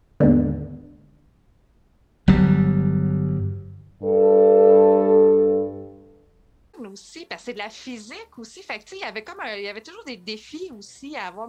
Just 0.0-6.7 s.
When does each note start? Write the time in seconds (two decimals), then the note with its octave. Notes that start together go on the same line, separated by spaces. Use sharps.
0.20 D#2 G#2 B2 D3
2.28 G1 F#3 G3
4.02 G2 A4